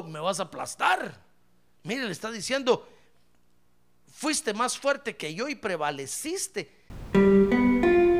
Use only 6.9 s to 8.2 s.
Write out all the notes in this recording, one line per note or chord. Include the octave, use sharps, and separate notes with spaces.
G3
B3
F4